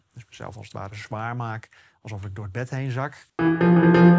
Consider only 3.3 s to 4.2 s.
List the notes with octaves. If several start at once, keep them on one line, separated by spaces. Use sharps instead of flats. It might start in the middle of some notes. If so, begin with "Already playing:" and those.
E3
F3
E3
F3
F3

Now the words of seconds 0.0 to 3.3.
Dus mezelf als het ware zwaar maak, alsof ik door het bed heen zak.